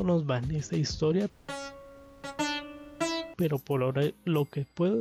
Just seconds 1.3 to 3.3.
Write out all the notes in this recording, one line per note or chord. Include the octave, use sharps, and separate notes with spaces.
C#4
C#4
D4
E4